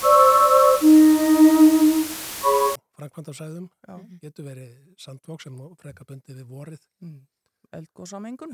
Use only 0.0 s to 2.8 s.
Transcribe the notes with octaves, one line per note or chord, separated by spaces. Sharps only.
C5 D5 C#6 E6
D#4
G#4 C#5 B5 C#6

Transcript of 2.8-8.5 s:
Frankvandarsæðum, Já. getur verið sandvók sem bundið við vorið, Mm. Eldgósamengun?